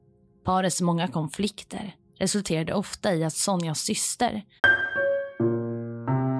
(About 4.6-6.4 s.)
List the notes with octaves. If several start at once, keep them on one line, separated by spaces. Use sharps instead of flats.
G6
C#5
A#2
C3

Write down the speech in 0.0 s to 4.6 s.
Parets många konflikter resulterade ofta i att Sonjas syster,